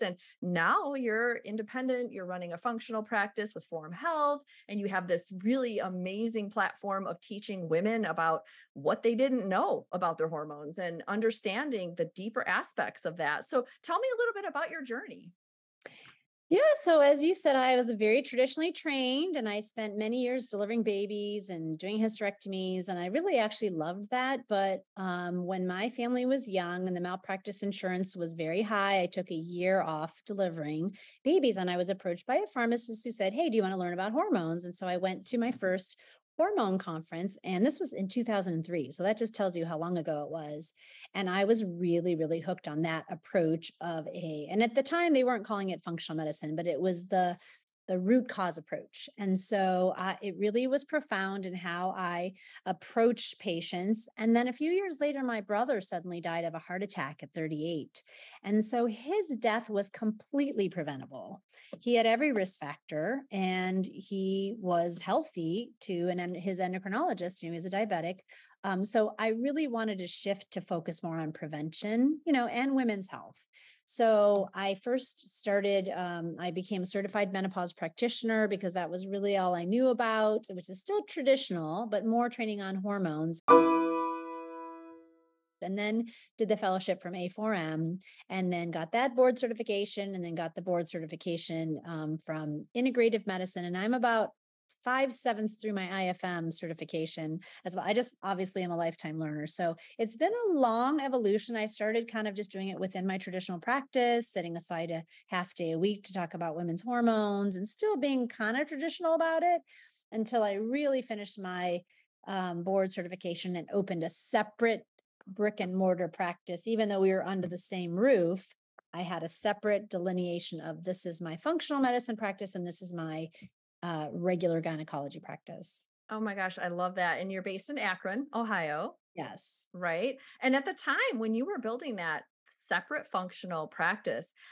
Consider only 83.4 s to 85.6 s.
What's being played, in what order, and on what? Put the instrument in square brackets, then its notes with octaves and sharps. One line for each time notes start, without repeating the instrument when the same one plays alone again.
[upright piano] E4 B4 D6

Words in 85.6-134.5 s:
And then did the fellowship from A4M and then got that board certification and then got the board certification um, from integrative medicine. And I'm about five sevenths through my IFM certification as well. I just obviously am a lifetime learner. So it's been a long evolution. I started kind of just doing it within my traditional practice, setting aside a half day a week to talk about women's hormones and still being kind of traditional about it until I really finished my um, board certification and opened a separate brick and mortar practice, even though we were under the same roof. I had a separate delineation of this is my functional medicine practice and this is my uh, regular gynecology practice. Oh my gosh, I love that. And you're based in Akron, Ohio. Yes. Right. And at the time when you were building that separate functional practice,